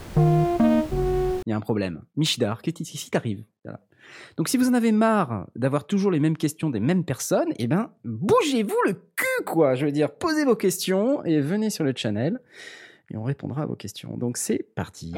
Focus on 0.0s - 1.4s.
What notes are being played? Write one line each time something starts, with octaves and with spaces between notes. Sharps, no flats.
D#3 F4
A#3 D#4
F#1 F#4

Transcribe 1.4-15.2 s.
Il y a un problème. Michidar, qu'est-ce qui qu'est-ce qui t'arrive? Voilà. Donc, si vous en avez marre d'avoir toujours les mêmes questions des mêmes personnes, eh ben, bougez-vous le cul, quoi. Je veux dire, posez vos questions et venez sur le channel et on répondra à vos questions. Donc, c'est parti.